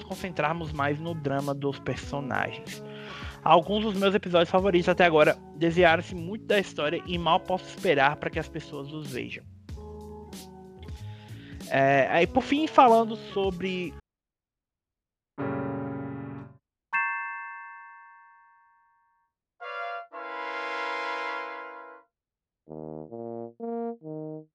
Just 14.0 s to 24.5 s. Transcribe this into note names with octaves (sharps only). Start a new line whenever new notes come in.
F#2 A#2 C#3 G3 A3 C#4
A#5 C#6 G6 A6 C7 E7
B4 C#5 D5 F5
C#4 E4 A#4 B4 F5 C6
D#2
A#2
A#3
D#3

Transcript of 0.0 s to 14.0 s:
concentrarmos mais no drama dos personagens. Alguns dos meus episódios favoritos até agora desviaram-se muito da história e mal posso esperar para que as pessoas os vejam. É, aí por fim, falando sobre